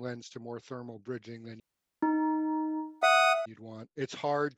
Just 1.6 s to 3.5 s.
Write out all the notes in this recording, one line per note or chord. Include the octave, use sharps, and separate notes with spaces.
D#4
E5 F#5 D#6